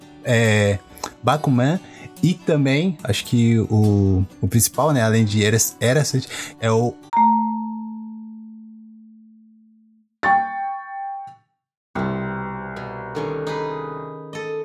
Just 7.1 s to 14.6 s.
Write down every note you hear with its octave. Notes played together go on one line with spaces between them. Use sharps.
A3 A#5
G5 C#6 A6
C2 B2 C4
B2
D3 D#3 C#4
D#4 G#4 B4
A4 D#5